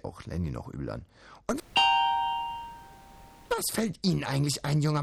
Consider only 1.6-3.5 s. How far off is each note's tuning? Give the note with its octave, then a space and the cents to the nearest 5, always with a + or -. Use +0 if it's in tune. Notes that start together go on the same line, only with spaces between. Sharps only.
G5 +0 A#5 +0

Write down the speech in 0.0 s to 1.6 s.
auch Lenny noch übel an. Und